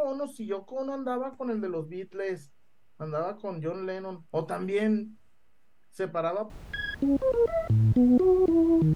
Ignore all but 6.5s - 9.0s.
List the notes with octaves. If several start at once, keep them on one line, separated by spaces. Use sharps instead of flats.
G#6
C#4
C5
A#4
E5
A2
B3
F#4
E4
D#3